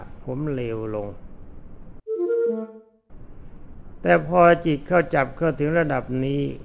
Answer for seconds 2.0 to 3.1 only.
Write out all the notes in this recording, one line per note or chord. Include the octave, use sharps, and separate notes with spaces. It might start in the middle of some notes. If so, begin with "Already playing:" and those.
A4
F4
A#4
A#4
A3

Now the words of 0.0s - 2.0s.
ผมเลวลง